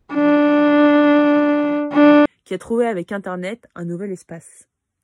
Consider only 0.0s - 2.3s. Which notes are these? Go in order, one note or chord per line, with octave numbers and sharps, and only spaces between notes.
D4
D4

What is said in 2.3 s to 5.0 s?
qui a trouvé avec Internet un nouvel espace.